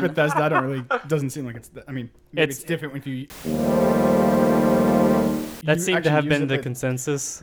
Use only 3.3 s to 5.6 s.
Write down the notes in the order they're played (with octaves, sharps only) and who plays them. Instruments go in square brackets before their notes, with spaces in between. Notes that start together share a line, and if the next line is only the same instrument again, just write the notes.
[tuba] D#2 [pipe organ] F3 G3 A3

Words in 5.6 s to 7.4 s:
that you seemed to have been it, the but consensus.